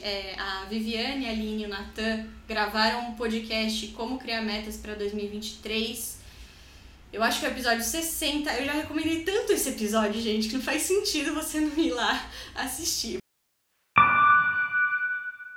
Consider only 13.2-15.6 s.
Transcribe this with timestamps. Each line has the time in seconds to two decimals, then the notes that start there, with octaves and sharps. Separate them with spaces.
13.98 D6 F#6